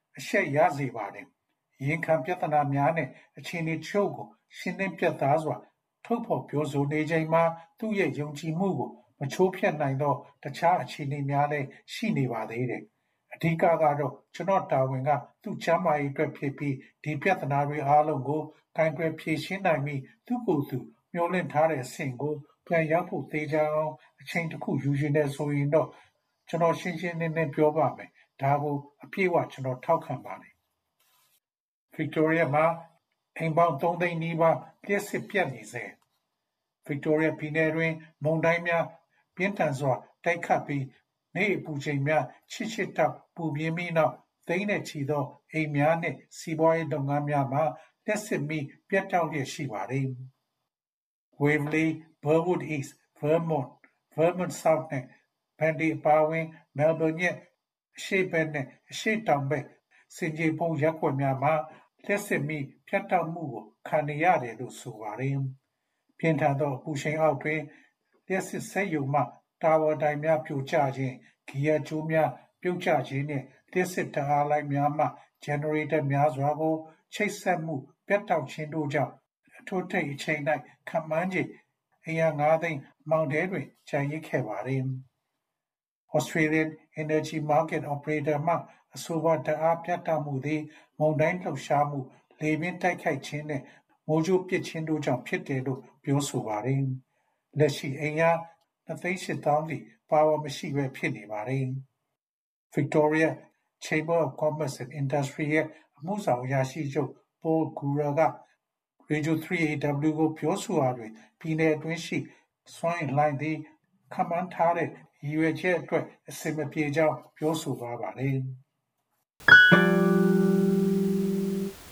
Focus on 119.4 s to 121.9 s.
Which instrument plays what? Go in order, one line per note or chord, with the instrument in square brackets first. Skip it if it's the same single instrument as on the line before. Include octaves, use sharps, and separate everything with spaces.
[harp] F#6 G#6
[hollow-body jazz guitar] F3 G3 D5